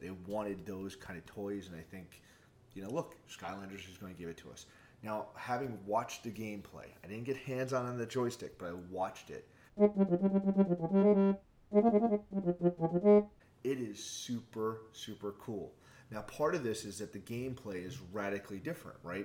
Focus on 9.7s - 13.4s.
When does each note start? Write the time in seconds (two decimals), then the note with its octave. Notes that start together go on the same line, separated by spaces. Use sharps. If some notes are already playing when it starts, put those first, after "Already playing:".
9.80 G#3
9.97 G3
10.09 F3
10.21 G3
10.32 G3
10.45 G3
10.56 G3
10.68 F3
10.80 E3
10.92 G3
11.01 G#3
11.12 G3
11.74 G#3
11.83 A#3
11.92 G#3
12.01 A#3
12.09 G#3
12.33 G3
12.44 F3
12.62 F3
12.80 E3
12.92 F3
13.04 G#3